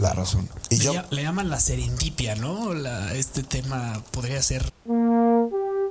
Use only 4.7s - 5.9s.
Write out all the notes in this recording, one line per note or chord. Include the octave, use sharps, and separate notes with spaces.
A#3
G4